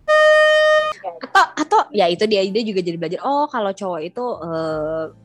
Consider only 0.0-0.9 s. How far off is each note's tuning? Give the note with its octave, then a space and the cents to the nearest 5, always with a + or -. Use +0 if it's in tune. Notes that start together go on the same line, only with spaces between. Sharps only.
D#5 -20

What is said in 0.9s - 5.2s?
Atau atau ya itu dia dia juga jadi belajar. Oh kalau cowok itu eh,